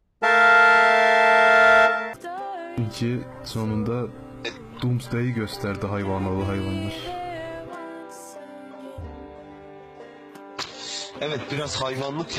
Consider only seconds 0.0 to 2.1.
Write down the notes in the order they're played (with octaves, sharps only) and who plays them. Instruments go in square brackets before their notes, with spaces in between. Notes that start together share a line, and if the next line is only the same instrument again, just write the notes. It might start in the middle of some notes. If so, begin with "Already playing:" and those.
[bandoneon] A3 A#4 E5 F5 A5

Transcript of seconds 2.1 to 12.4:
Ki sonunda Doomsday'i gösterdi hayvanalı hayvanlar. Evet biraz hayvanlık